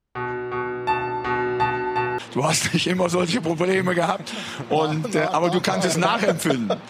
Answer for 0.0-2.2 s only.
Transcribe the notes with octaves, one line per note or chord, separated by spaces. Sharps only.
B2
B2
B2 A5
B2
B2 A5
B2 A5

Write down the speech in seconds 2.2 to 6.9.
Du hast nicht immer solche Probleme gehabt. Und, äh, aber du kannst es nachempfinden.